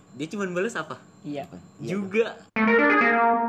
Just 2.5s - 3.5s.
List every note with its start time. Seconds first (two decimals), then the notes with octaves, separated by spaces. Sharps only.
2.56 A3
2.67 A#4
2.79 D4
2.90 G#4
3.01 A#3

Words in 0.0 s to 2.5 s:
Dia cuma balas apa? iya Iya, juga.